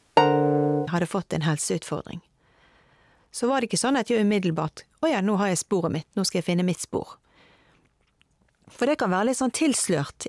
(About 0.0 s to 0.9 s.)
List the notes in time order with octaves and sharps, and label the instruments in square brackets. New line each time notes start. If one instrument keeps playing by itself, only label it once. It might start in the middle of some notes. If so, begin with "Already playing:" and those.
[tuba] D3 [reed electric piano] A#4 C5 F#5 [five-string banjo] A#5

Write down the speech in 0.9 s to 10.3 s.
hadde fått en helseutfordring, så var det ikke sånn at jeg umiddelbart Å ja, nå har jeg sporet mitt, nå skal jeg finne mitt spor. For det kan være litt sånn tilslørt